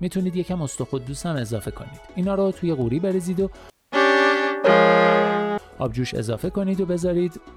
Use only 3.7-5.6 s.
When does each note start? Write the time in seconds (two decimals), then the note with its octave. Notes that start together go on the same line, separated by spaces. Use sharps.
3.93 C#4 D4 G4
4.64 F3 G#3 A#4 C#5